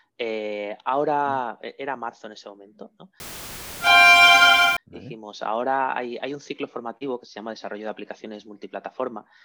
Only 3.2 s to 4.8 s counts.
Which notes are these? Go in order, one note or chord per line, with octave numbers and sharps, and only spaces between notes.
F5 G5 C6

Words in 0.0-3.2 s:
eh, ahora e, era marzo en ese momento, ¿no?